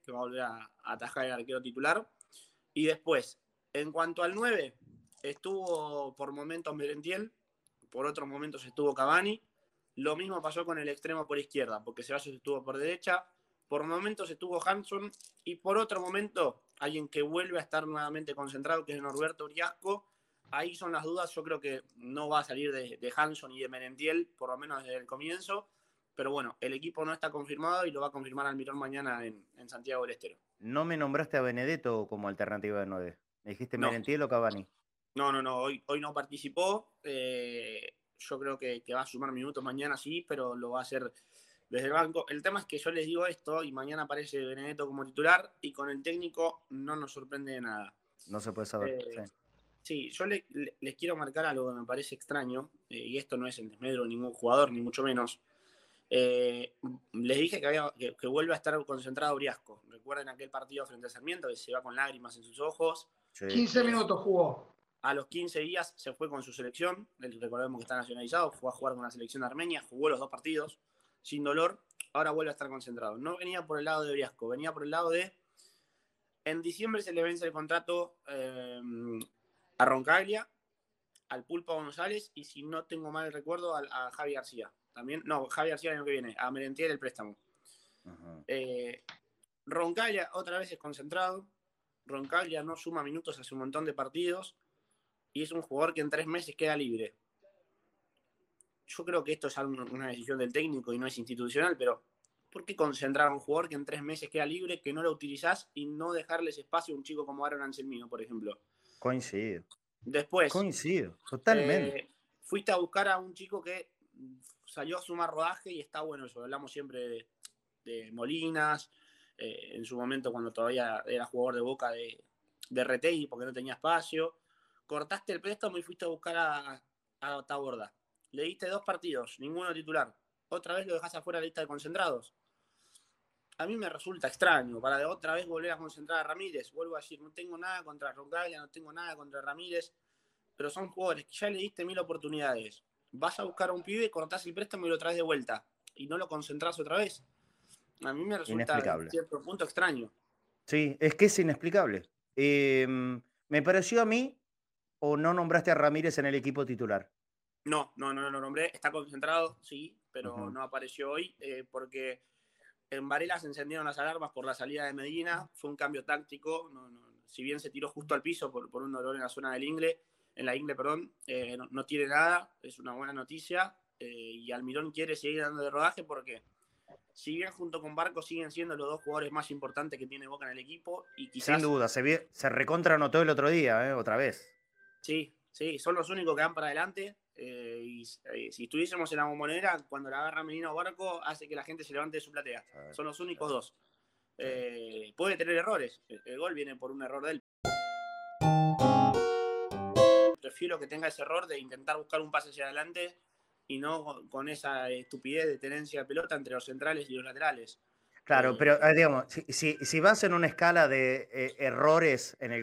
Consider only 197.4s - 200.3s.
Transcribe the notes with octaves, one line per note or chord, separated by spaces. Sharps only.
F5
D#3 A5
G#2 C3 C4 C#4
F#4 A#4
G2
E4 C5 C#5